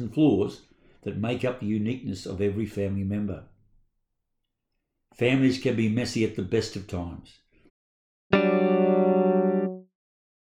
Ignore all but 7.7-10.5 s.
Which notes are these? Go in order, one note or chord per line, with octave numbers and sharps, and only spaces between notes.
F#3 G3 D4